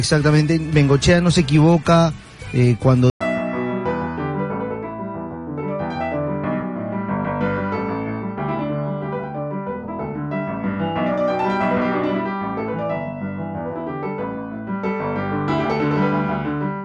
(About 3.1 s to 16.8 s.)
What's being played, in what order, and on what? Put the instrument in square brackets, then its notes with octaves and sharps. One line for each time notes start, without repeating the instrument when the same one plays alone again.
[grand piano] B1 E5
B1
B2
G3
E2 B4
E2
D3 G4
G3
B4
A1 A4
B4
A1 A4
A2 E4
G3
E2
E2
D3
A4
G3
D5
E2 G5
G5
E2
E5
D3 D5
G3
B1
B1
A2
G3
G1
G1
G2 B4
G3
A1 A4
A1
A2
G3
D2 G4
E4
D2
D4
D3
G3
D2 G4
B4
D2 G5
D3 D5
G3 D5
E1 B4
E1
E4
D2 A4
D3
G3 E5
A1
G2
E3
B1 E5
D5
B1
D5
B2 G5
A5
G3
G5
B1 E5
B4
B1
G4
B2 D4
D4
G3
E4
G3 G4
A1
A2 A4
B4
E3
D5
G1 E5
G1
G2
E3
E2 D5
E2 B4
E4
D3 G4
G3 A4
A1 B4
A1
A2
G3
G3 A4
G1
G2 G4
D3
D2 E4
G4
D2
A4
D3 A4
G3 A4
B4
D2
D2
D3
G3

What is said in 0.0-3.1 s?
Exactamente. Bengochea no se equivoca eh, cuando